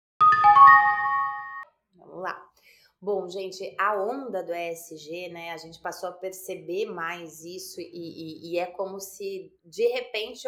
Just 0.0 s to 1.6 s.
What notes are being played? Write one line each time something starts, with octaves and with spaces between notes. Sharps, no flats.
D#6
A6
G#5
C#6
A#6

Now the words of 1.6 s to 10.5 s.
Vamos lá. Bom, gente, a onda do ESG, né? A gente passou a perceber mais isso e, e, e, é como se de repente